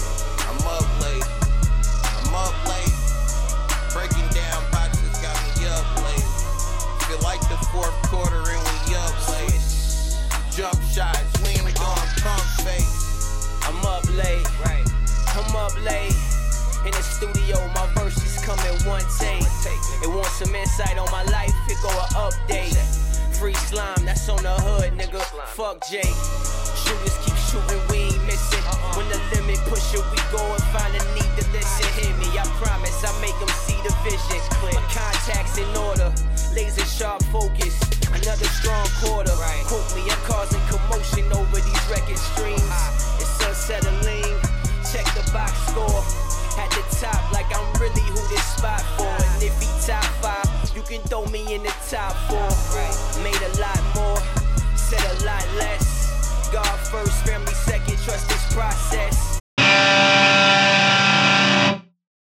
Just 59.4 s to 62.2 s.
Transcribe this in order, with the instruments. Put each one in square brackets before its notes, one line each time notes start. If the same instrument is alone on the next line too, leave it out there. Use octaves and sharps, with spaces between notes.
[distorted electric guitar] C#3 G3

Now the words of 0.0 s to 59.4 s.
I'm up late. I'm up late. Breaking down boxes got me up late. Feel like the fourth quarter and we up late. Jump shots, we ain't going pump face. I'm up late. Right. I'm up late. In the studio, my verses come in one take. It some insight on my life, it go a update. Free slime, that's on the hood, nigga. Fuck Jake. Shooters keep shooting, we ain't missing. When the limit push it, we go and find a need to listen. Hear me, I promise I make them see the vision. My contacts in order, laser sharp focus. Another strong quarter. Quote me, I'm causing commotion over these record streams. Uh-huh. It's unsettling. Check the box score. At the top, like I'm really who this spot for. Uh-huh. And if he top five, you can throw me in the top four. Made a lot more, said a lot less. God first, family second, trust this process.